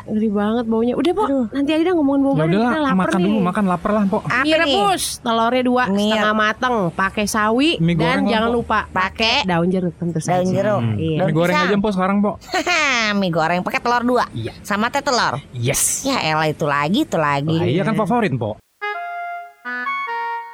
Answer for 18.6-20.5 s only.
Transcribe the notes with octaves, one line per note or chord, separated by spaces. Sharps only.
G#4
F5
B3
C#6
A#4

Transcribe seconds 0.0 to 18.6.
Ngeri banget baunya. Udah, Po. Nanti aja dah ngomongin bau badan. lapar makan nih. dulu makan lapar lah po. Apa Mie nih? rebus, telurnya dua Mie. setengah mateng, pakai sawi Mie dan jangan apa? lupa Pakai daun jeruk tentu saja. daun jeruk. Hmm. Iya. Daun Mie goreng pisang. aja po sekarang po. mie goreng pakai telur dua. Iya. Sama teh telur. Yes. Ya elah itu lagi, itu lagi. Lah, iya kan favorit po.